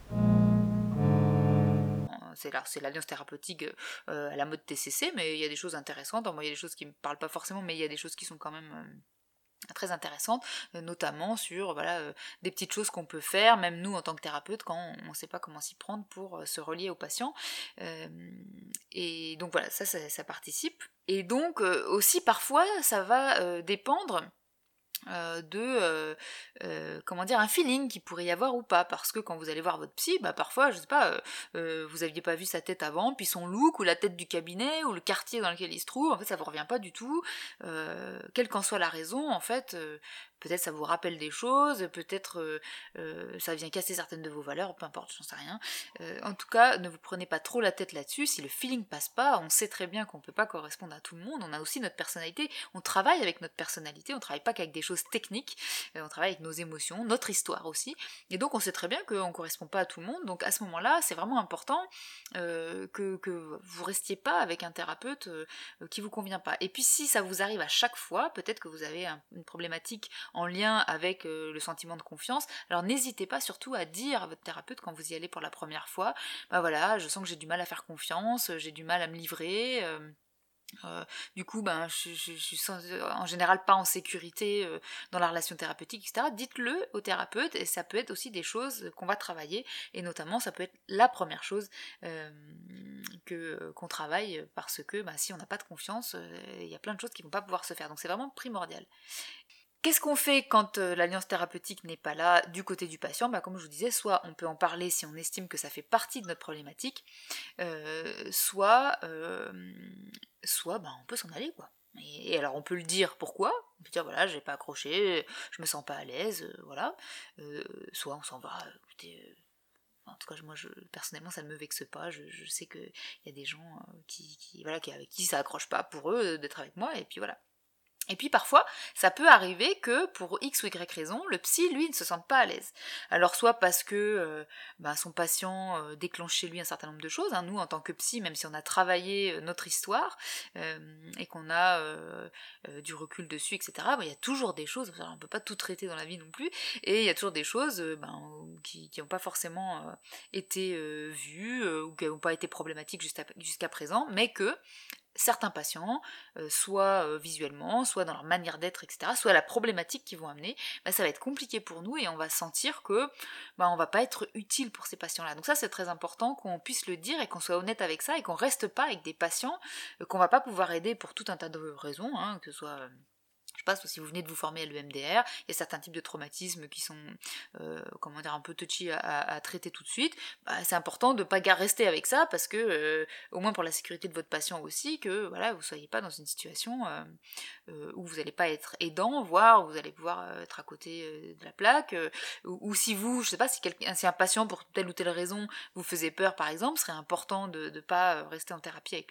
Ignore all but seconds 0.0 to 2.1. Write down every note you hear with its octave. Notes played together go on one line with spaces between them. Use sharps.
A#1 G#3
G#2 D3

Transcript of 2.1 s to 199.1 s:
c'est l'alliance thérapeutique à la mode TCC, mais il y a des choses intéressantes. Il y a des choses qui me parlent pas forcément, mais il y a des choses qui sont quand même euh, très intéressantes, euh, notamment sur voilà, euh, des petites choses qu'on peut faire, même nous en tant que thérapeute, quand on ne sait pas comment s'y prendre pour se relier au patient. et donc voilà, ça, ça, participe. Et donc aussi parfois, ça va dépendre euh, de euh, euh, comment dire un feeling qui pourrait y avoir ou pas. Parce que quand vous allez voir votre psy bah parfois je sais pas vous aviez pas vu sa tête avant puis son look ou la tête du cabinet ou le quartier dans lequel il se trouve en fait ça vous revient pas du tout. Quelle qu'en soit la raison en fait peut-être ça vous rappelle des choses, peut-être euh, euh, ça vient casser certaines de vos valeurs, peu importe, j'en sais rien. Euh, en tout cas, ne vous prenez pas trop la tête là-dessus, si le feeling passe pas, on sait très bien qu'on peut pas correspondre à tout le monde, on a aussi notre personnalité, on travaille avec notre personnalité, on travaille pas qu'avec des choses techniques, on travaille avec nos émotions, notre histoire aussi, et donc on sait très bien qu'on correspond pas à tout le monde, donc à ce moment-là, c'est vraiment important que, que vous restiez pas avec un thérapeute qui vous convient pas. Et puis si ça vous arrive à chaque fois, peut-être que vous avez une problématique en lien avec euh, le sentiment de confiance. Alors n'hésitez pas surtout à dire à votre thérapeute quand vous y allez pour la première fois, bah voilà, je sens que j'ai du mal à faire confiance, j'ai du mal à me livrer. Euh, euh, du coup, ben, je, suis en général pas en sécurité dans la relation thérapeutique, etc. Dites-le au thérapeute et ça peut être aussi des choses qu'on va travailler et notamment ça peut être la première chose que qu'on travaille parce que ben, si on n'a pas de confiance, il y a plein de choses qui vont pas pouvoir se faire. Donc c'est vraiment primordial. Qu'est-ce qu'on fait quand euh, l'alliance thérapeutique n'est pas là du côté du patient? Bah, Comme je vous disais, soit on peut en parler si on estime que ça fait partie de notre problématique, euh, soit, euh, soit bah, on peut s'en aller. quoi. Et, alors on peut le dire pourquoi, on peut dire voilà, j'ai pas accroché, je me sens pas à l'aise, voilà. soit on s'en va, écoutez, en tout cas, moi, je, personnellement, ça ne me vexe pas. Je, sais qu'il y a des gens qui, qui, voilà, qui, avec qui ça accroche pas pour eux d'être avec moi, et puis voilà. Et puis parfois, ça peut arriver que pour X ou Y raison, le psy, lui, ne se sente pas à l'aise. Alors soit parce que euh, bah, son patient euh, déclenche chez lui un certain nombre de choses, hein. nous en tant que psy, même si on a travaillé euh, notre histoire et qu'on a du recul dessus, etc., il y a toujours des choses, on ne peut pas tout traiter dans la vie non plus, et il y a toujours des choses ben, qui n'ont pas forcément été vues ou qui n'ont pas été problématiques jusqu'à présent, mais que certains patients, euh, soit euh, visuellement, soit dans leur manière d'être, etc., soit la problématique qu'ils vont amener, bah, ça va être compliqué pour nous et on va sentir que bah, on va pas être utile pour ces patients-là. Donc ça c'est très important qu'on puisse le dire et qu'on soit honnête avec ça et qu'on reste pas avec des patients euh, qu'on va pas pouvoir aider pour tout un tas de raisons, hein, que ce soit je sais pas si vous venez de vous former à l'EMDR, il y a certains types de traumatismes qui sont, euh, comment dire, un peu touchy à, traiter tout de suite. Bah, c'est important de pas rester avec ça parce que, euh, au moins pour la sécurité de votre patient aussi, que voilà, vous soyez pas dans une situation euh, où vous n'allez pas être aidant, voire vous allez pouvoir être à côté de la plaque, ou, si vous, je sais pas, si, quelqu'un, si un patient pour telle ou telle raison vous faisait peur par exemple, serait important de ne pas rester en thérapie avec